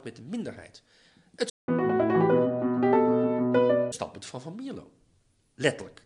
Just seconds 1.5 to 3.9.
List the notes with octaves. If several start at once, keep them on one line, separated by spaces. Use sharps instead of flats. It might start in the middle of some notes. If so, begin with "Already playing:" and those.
E3 B3
F#4
A2
F#4
A2 E4
F#4
E3
G4
B2 B4
B2
B2
B2
G4
B2 A4
B2
B2
B2
B2 B4
B2 D5